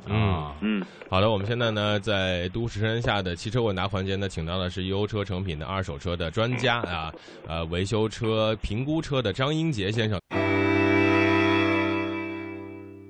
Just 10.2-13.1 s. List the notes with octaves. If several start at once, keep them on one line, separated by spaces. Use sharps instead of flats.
G2 E4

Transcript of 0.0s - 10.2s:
嗯。啊嗯，好的，我们现在呢，在都市山下的汽车问答环节呢，请到的是优车成品的二手车的专家啊，呃，维修车、评估车的张英杰先生。